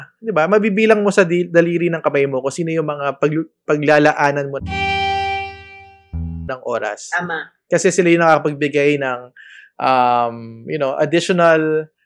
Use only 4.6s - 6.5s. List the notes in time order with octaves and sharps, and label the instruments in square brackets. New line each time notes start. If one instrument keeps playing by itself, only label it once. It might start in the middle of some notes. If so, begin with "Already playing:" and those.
Already playing: [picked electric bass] E2 G2
[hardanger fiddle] G4
[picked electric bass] E2